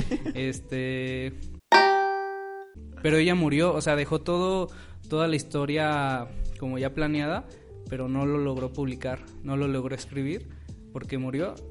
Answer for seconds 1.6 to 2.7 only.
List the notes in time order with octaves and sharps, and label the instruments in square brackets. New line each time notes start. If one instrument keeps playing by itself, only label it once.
[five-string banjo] G4 A#5